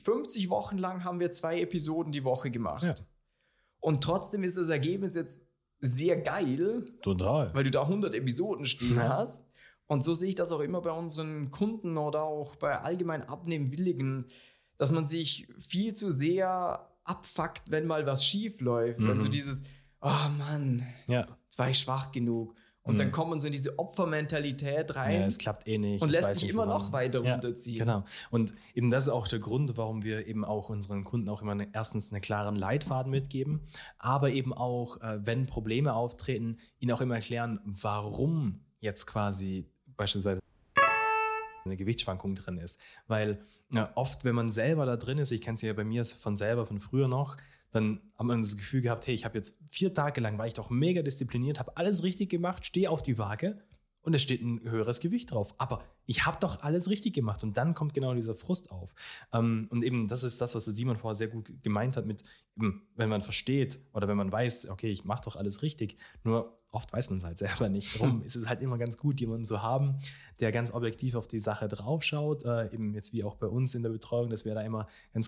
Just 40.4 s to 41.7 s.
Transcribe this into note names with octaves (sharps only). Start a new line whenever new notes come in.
C#5
E5
A4